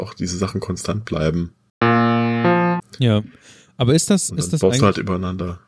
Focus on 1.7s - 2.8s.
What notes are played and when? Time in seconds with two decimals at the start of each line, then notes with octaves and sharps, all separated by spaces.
1.81 A#2
2.44 F3